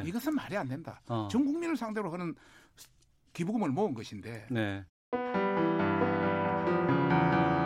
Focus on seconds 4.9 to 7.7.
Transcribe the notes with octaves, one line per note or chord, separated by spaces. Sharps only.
B3
G3
E3
G2
B3
G3
E2
F3
C#3
E2
E2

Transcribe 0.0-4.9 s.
이것은 말이 안 된다. 어. 전 국민을 상대로 하는 기부금을 모은 것인데 네.